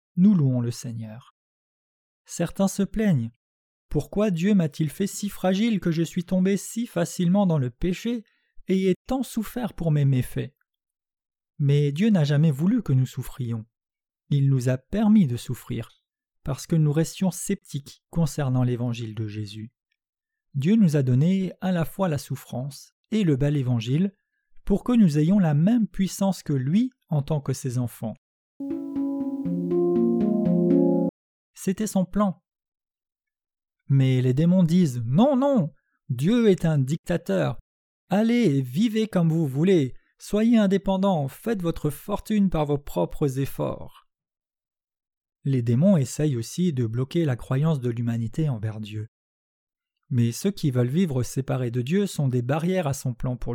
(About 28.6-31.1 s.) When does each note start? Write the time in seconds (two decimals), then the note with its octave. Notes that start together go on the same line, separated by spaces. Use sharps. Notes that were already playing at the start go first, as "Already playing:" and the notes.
Already playing: C#4
28.70 E4
28.96 C#4
29.20 C4
29.45 F3
29.71 F4
29.96 A#3
30.21 G#3
30.45 F3
30.70 C#4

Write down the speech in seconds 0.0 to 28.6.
nous louons le Seigneur. Certains se plaignent. Pourquoi Dieu m'a-t-il fait si fragile que je suis tombé si facilement dans le péché et ai tant souffert pour mes méfaits? Mais Dieu n'a jamais voulu que nous souffrions. Il nous a permis de souffrir, parce que nous restions sceptiques concernant l'évangile de Jésus. Dieu nous a donné à la fois la souffrance et le bel évangile pour que nous ayons la même puissance que lui en tant que ses enfants.